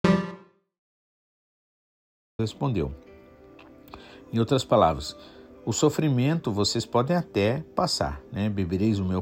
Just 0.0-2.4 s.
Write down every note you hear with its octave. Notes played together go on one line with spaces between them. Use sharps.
F3 G3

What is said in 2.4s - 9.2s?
respondeu. Em outras palavras, o sofrimento vocês podem até passar, né? Bebereis o meu